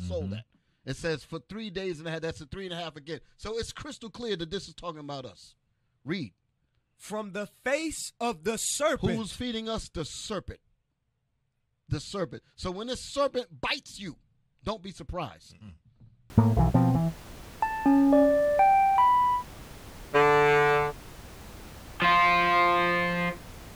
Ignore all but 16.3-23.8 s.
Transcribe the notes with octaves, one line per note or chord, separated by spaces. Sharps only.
A2 A#3
B1 D#3 E3
B2 F3 C4
E3
A5
C#4
D5
G5
B5
D3
F3 F4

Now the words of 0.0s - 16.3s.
sold Mm-hmm. at. It says for three days and a half, that's a three and a half again. So it's crystal clear that this is talking about us. Read. From the face of the serpent. Who's feeding us? The serpent. The serpent. So when this serpent bites you, don't be surprised.